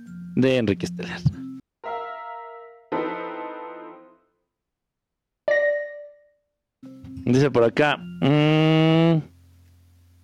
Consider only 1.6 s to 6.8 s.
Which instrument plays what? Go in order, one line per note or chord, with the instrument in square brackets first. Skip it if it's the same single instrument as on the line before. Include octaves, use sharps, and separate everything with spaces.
[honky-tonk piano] A#4 E5 F5
F3 C4 D#4 E4 A4 B4
[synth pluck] D5 A#6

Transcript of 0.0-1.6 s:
de Enrique Estelar.